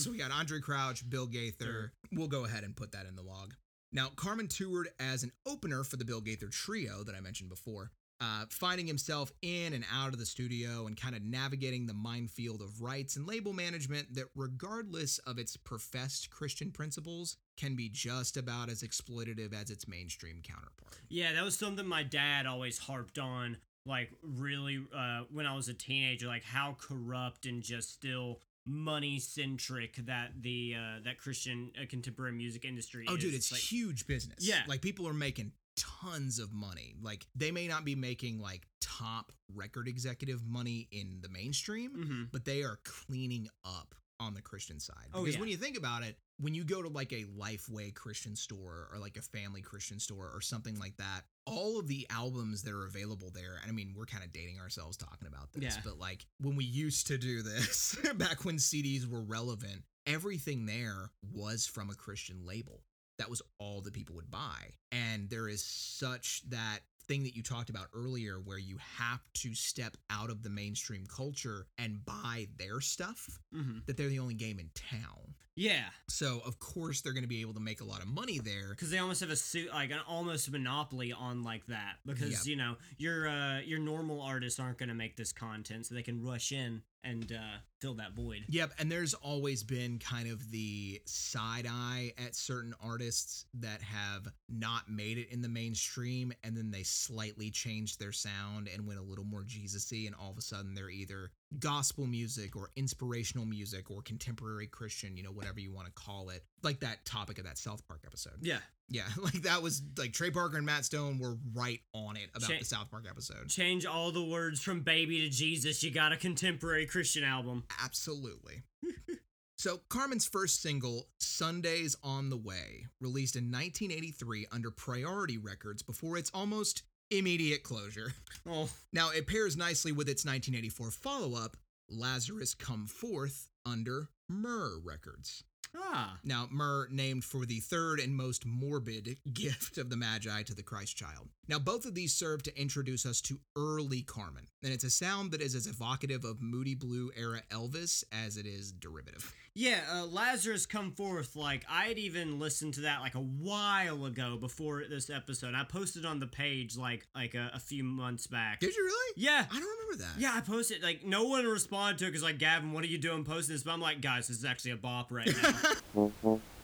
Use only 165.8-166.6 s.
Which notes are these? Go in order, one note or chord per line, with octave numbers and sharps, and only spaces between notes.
G#2
A2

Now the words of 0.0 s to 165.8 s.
So we got Andraé Crouch, Bill Gaither. We'll go ahead and put that in the log. Now, Carmen toured as an opener for the Bill Gaither trio that I mentioned before. Uh, finding himself in and out of the studio and kind of navigating the minefield of rights and label management that, regardless of its professed Christian principles, can be just about as exploitative as its mainstream counterpart. Yeah, that was something my dad always harped on, like really uh, when I was a teenager, like how corrupt and just still money centric that the uh, that Christian uh, contemporary music industry Oh, is. dude, it's like, huge business. Yeah. Like people are making tons of money. Like they may not be making like top record executive money in the mainstream, Mhm. but they are cleaning up on the Christian side. Oh, Because yeah. when you think about it, when you go to like a Lifeway Christian store or like a family Christian store or something like that, all of the albums that are available there, and I mean, we're kind of dating ourselves talking about this, Yeah. but like when we used to do this, back when CDs were relevant, everything there was from a Christian label. That was all that people would buy. And there is such that thing that you talked about earlier where you have to step out of the mainstream culture and buy their stuff Mhm. that they're the only game in town. Yeah, So of course they're going to be able to make a lot of money there. because they almost have a suit like an almost monopoly on like that. Because Yep. you know your uh, your normal artists aren't going to make this content, so they can rush in and uh, fill that void. Yep, and there's always been kind of the side eye at certain artists that have not made it in the mainstream and then they slightly changed their sound and went a little more Jesus-y and all of a sudden they're either gospel music or inspirational music or contemporary Christian, you know, whatever you want to call it. Like that topic of that South Park episode. Yeah, Yeah, like that was like Trey Parker and Matt Stone were right on it about Cha- the South Park episode. change all the words from baby to Jesus. You got a contemporary Christian album. Absolutely. so, Carmen's first single, Sundays on the Way, released in 1983 under Priority Records before its almost immediate closure. Oh, Now, it pairs nicely with its 1984 follow up, Lazarus Come Forth, under Myrrh Records. Ah, Now, myrrh named for the third and most morbid gift of the Magi to the Christ child. Now, both of these serve to introduce us to early Carmen, and it's a sound that is as evocative of Moody Blue era Elvis as it is derivative. yeah. Uh, Lazarus come forth. Like I had even listened to that like a while ago before this episode. I posted on the page like like a, a few months back. Did you really? Yeah. I don't remember that. Yeah, I posted like no one responded to it because like Gavin, what are you doing posting this? But I'm like, guys, this is actually a bop right now.